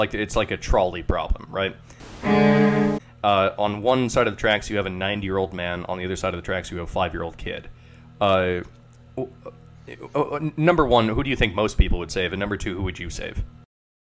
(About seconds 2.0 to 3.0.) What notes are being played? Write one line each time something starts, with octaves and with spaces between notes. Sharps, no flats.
D3 G#3